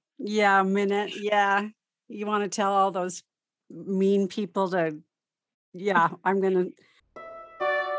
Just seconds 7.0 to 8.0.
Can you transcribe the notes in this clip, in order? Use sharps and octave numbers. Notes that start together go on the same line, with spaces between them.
E5
F#4 D5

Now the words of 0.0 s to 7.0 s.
Yeah, a minute. Yeah. You want to tell all those mean people to yeah, I'm gonna